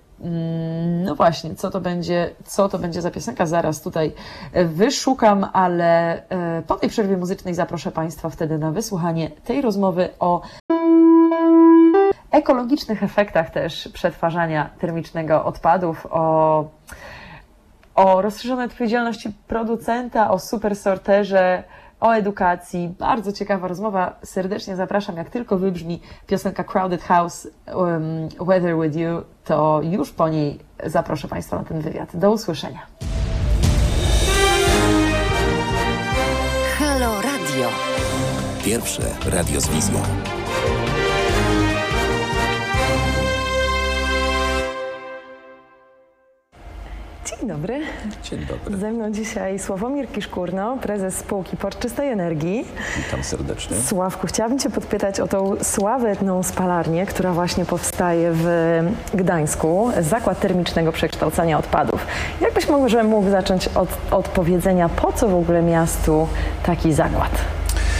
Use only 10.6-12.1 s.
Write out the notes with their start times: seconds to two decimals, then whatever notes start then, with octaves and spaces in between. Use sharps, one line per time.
10.70 E4
11.31 E4
11.94 G4